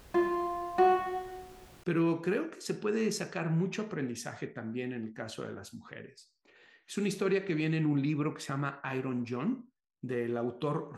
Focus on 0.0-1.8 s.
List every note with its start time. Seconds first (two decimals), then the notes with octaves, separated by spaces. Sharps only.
0.14 F4
0.78 F#4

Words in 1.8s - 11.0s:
Pero creo que se puede sacar mucho aprendizaje también en el caso de las mujeres. Es una historia que viene en un libro que se llama Iron John, del autor